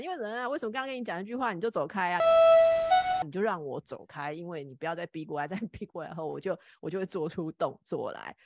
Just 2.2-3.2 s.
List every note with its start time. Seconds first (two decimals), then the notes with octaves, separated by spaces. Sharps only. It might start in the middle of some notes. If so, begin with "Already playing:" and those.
Already playing: E5
2.91 F#5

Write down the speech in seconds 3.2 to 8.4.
你就让我走开，因为你不要再逼过来，再 逼过来后，我就我就会做出动作来。